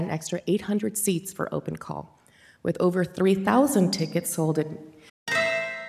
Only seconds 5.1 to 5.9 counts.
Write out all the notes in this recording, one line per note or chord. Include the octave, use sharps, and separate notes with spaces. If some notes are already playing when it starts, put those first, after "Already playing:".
C5 E5 A#5